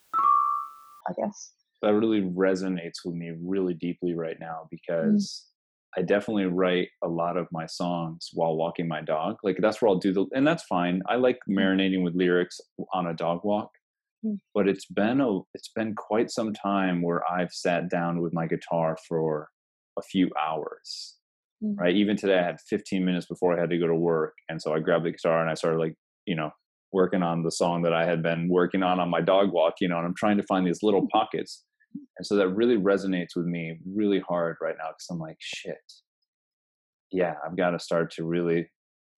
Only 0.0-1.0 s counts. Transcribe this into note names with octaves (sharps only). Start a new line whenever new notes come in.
C#6 D6 E6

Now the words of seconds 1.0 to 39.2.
I guess that really resonates with me really deeply right now because mm. I definitely write a lot of my songs while walking my dog. Like that's where I'll do the, and that's fine. I like mm. marinating with lyrics on a dog walk. Mm. But it's been a it's been quite some time where I've sat down with my guitar for a few hours. Mm. Right. Even today I had 15 minutes before I had to go to work. And so I grabbed the guitar and I started like, you know, working on the song that I had been working on on my dog walk, you know, and I'm trying to find these little mm. pockets. And so that really resonates with me really hard right now because I'm like, shit. Yeah, I've got to start to really